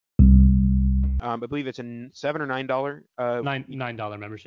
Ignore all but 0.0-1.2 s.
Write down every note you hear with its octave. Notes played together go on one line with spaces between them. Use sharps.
C2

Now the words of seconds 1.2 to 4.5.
Um, I believe it's a seven or nine dollar uh, nine nine dollar membership.